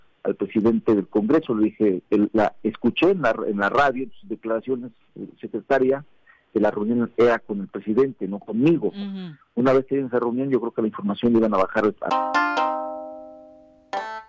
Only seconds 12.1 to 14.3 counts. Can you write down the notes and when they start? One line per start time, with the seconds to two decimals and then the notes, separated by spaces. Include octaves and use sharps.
12.11 C4 D#4
12.34 D4 F4
12.57 C4 D#4
13.93 G3
13.97 A3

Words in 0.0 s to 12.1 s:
al presidente del Congreso, le dije, el- la escuché en la, en la radio, en sus declaraciones, eh, secretaria, que la reunión era con el presidente, no conmigo. Una vez que en esa reunión, yo creo que la información iban a bajar a